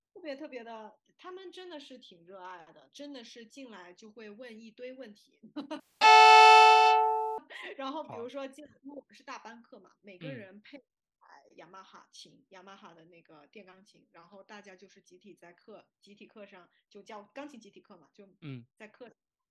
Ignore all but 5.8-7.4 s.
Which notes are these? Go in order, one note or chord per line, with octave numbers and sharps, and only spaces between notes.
A4 F#5